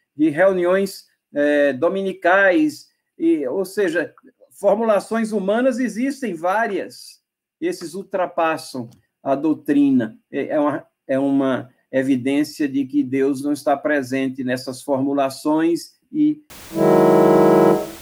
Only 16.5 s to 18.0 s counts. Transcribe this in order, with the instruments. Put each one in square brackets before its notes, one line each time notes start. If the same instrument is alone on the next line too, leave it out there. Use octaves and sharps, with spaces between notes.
[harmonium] D#3 F#3 G#3 E4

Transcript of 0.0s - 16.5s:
de reuniões é, dominicais, e, ou seja, formulações humanas existem várias, esses ultrapassam a doutrina. É, é uma, é uma evidência de que Deus não está presente nessas formulações e